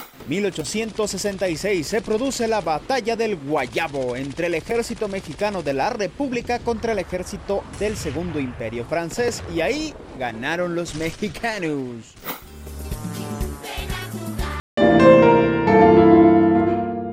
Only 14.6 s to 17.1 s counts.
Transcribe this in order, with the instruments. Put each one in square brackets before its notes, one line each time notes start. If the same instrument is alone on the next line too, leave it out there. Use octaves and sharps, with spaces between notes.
[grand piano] D2 C3 E3 A#3 D5
C5
A#4
G2 E3 A#3 A4
F4
E4
F4
A#3 F4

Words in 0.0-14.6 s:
1866 se produce la Batalla del Guayabo entre el ejército mexicano de la República contra el ejército del Segundo Imperio francés y ahí ganaron los mexicanos.